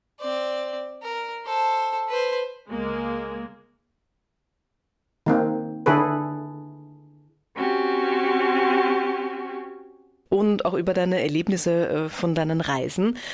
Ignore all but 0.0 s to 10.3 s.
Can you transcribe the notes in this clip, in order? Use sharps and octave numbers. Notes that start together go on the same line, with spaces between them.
C4 D5
A#4
A4 C5
B4 C5
C#2 G#3 A#3
D#3 A#3 C4
D3 E4 G#4 A4 B4
C4 C#4 F#4 G4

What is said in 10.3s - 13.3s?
und auch über deine Erlebnisse äh, von deinen Reisen.